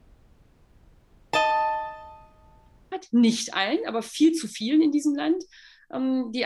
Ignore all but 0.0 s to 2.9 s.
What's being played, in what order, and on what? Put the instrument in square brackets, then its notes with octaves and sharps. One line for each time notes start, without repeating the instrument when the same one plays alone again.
[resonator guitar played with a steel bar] D#5 A5